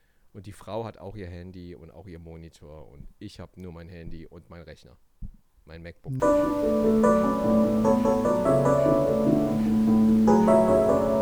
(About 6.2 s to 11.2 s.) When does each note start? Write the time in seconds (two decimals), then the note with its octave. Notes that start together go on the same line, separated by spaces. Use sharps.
6.22 D4 B4 D5
6.43 D4
6.63 A3
6.84 A3
7.03 F#3 B4 D5
7.24 C#4
7.44 A2
7.64 A2
7.84 B3 A4 C#5
8.04 B3 A4 C#5
8.25 F#3 B4 D5
8.45 C#3 C#5 E5
8.65 C#4 B4 D5
8.86 D3
9.06 A3
9.26 D3
9.46 A2
9.66 A2
9.87 A2
10.08 A2
10.27 F#3 G#4 B4
10.48 F#3 C#5 E5
10.68 F#2 C#5 E5
10.79 E5
10.89 C#4 B4 D5